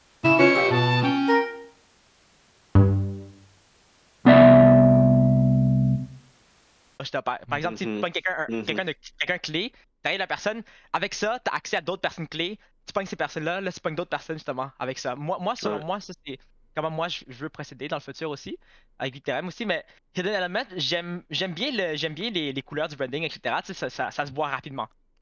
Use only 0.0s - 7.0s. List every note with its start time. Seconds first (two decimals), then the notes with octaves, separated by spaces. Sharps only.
0.24 C#3 E4 E7
0.39 C#4 F4 B4 C#5 C#7
0.55 G4 F5 E6
0.71 B2 B3 A5
1.03 C#4 G5
1.28 A#4
2.75 G2
4.25 C2 B3 D5 E5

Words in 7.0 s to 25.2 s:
justement. Par, par exemple, tu sais, Mhm. tu pognes quelqu'un un- quelqu'un de quelqu'un clé, t'arrives la personne, avec ça, t'as accès à d'autres personnes clés, tu pognes ces personnes-là, là, tu pognes d'autres personnes, justement, avec ça. Moi, moi selon Ouais. moi, ça, c'est comment moi, je, veux procéder dans le futur aussi, avec Victoriam aussi, mais j'aime j'aime bien, le, j'aime bien les, les couleurs du branding, etc. Tu sais, ça, ça, ça se voit rapidement.